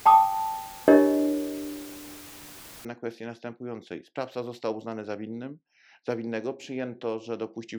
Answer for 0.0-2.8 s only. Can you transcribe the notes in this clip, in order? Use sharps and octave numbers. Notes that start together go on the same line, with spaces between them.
G5 A5 D6 D#6
D4 E4 G4 A#4 C#5 D#5